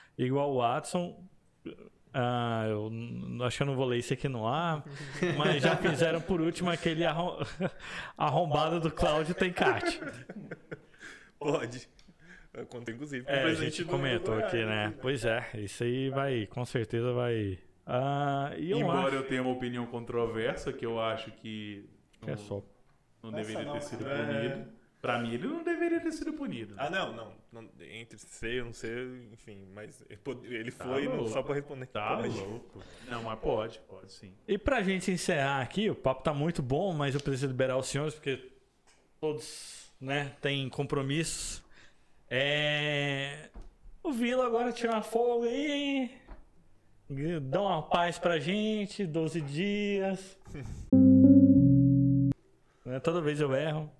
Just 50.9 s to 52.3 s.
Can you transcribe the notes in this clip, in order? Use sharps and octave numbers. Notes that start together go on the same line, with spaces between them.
G#2 G3 C4
C#4
C2 C3 F3